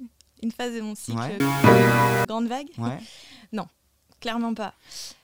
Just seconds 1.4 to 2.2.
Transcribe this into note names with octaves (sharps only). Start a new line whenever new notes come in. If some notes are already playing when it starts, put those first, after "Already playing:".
Already playing: C#3
B2 G3 A#3